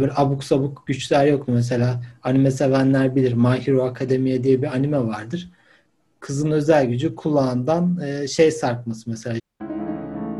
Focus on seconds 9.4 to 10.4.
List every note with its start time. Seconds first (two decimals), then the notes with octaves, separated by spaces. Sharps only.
9.60 C#2 E4
9.69 D#4
9.78 C#3 E3 A3
9.87 D#4
9.96 C#2
10.14 C#3 E3 A3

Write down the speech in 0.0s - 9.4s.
Böyle abuk sabuk güçler yoktu mesela. Anime sevenler bilir. My Hero Academia diye bir anime vardır. Kızın özel gücü kulağından e, şey sarkması mesela.